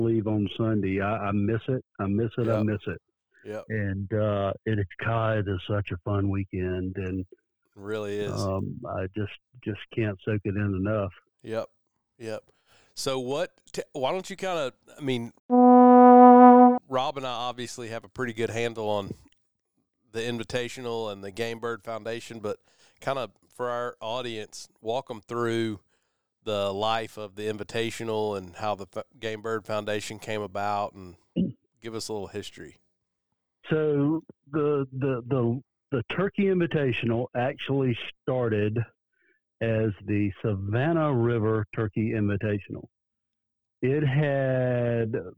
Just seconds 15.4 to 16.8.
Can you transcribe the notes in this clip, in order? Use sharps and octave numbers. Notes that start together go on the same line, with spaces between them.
B3